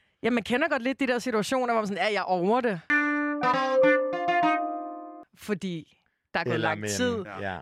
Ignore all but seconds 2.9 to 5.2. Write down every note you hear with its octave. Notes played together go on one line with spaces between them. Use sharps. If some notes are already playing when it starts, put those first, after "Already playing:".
Already playing: D4
B3
C4
D4
F4
F4
D#4